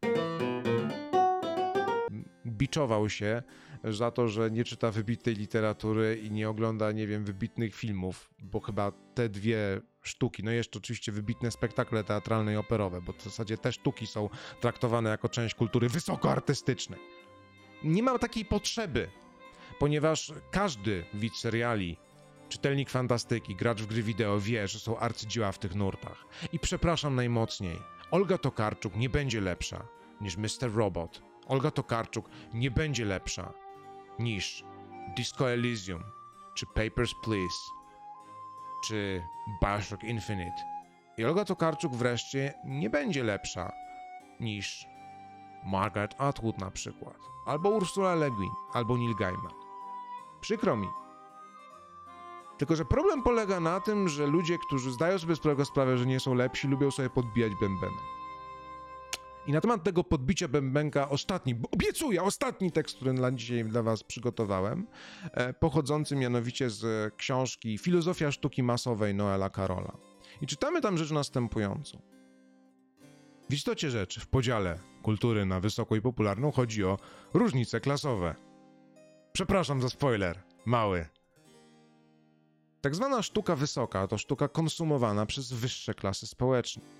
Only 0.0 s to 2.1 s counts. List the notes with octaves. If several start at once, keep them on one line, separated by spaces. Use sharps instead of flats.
A#3
E3
B2
A#2
D2
D4
F#4
E4
F#4
G4
A#4